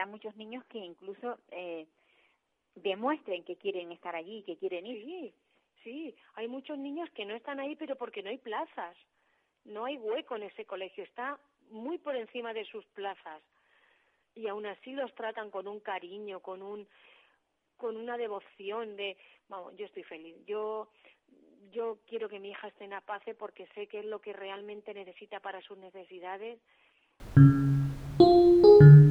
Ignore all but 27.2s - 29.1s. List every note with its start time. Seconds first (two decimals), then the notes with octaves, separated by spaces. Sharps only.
27.37 C#3
28.20 F4
28.64 G#4
28.80 D3